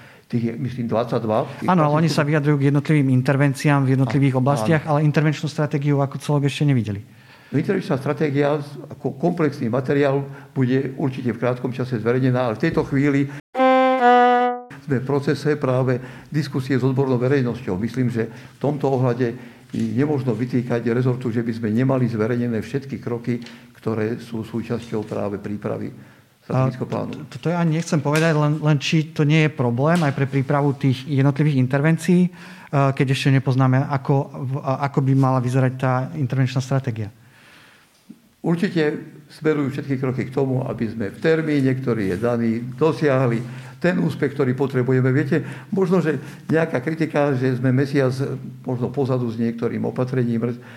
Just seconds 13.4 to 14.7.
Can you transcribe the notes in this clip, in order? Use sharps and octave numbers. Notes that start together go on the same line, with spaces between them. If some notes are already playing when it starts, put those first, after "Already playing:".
C4
B3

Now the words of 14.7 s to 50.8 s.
sme v procese práve diskusie s odbornou verejnosťou. Myslím, že v tomto ohľade nemožno vytýkať rezortu, že by sme nemali zverejnené všetky kroky, ktoré sú súčasťou práve prípravy strategického plánu. Toto ja nechcem povedať, len, len či to nie je problém aj pre prípravu tých jednotlivých intervencií, eh, keď ešte nepoznáme, ako, ako by mala vyzerať tá intervenčná stratégia. Určite smerujú všetky kroky k tomu, aby sme v termíne, ktorý je daný, dosiahli ten úspech, ktorý potrebujeme. Viete, možno, že nejaká kritika, že sme mesiac možno pozadu s niektorým opatrením